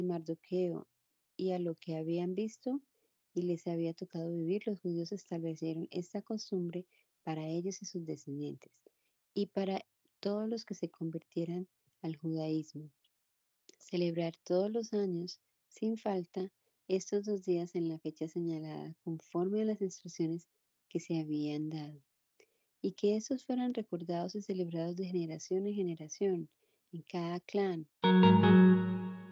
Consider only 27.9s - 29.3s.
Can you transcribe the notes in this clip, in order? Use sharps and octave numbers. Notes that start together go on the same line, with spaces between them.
F#3 A#4
G#2 A#4
F#3 G#4